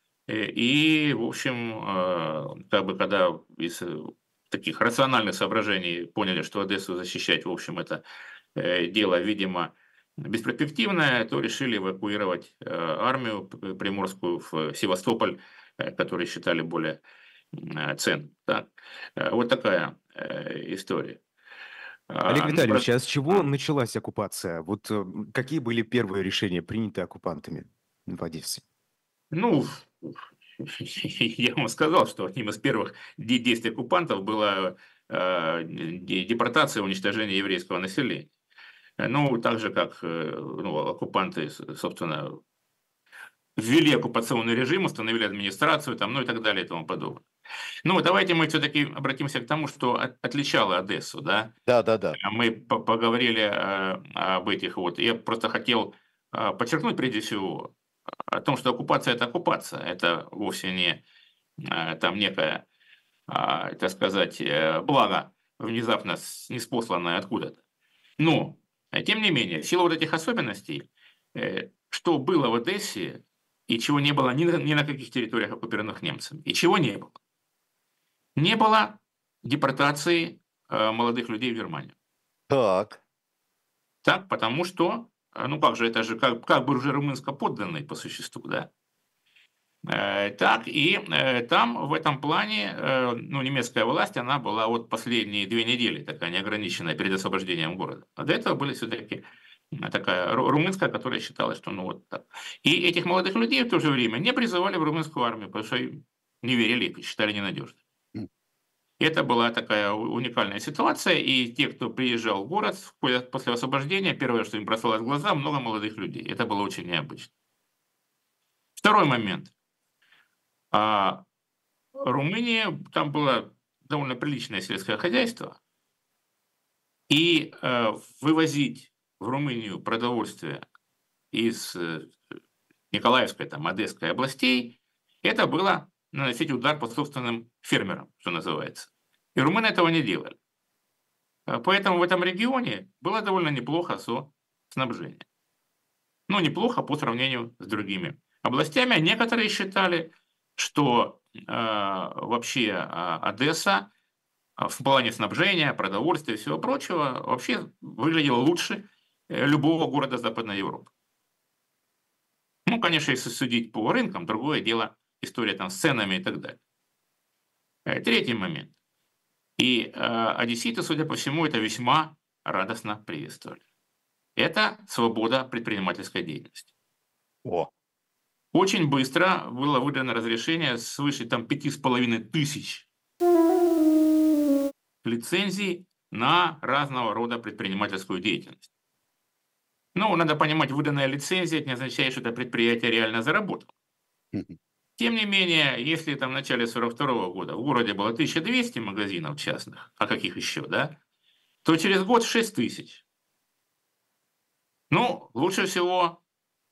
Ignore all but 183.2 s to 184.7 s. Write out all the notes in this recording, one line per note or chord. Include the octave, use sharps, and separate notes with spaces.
F4
E4
F#4
F4
E4
D#4
D4
C#4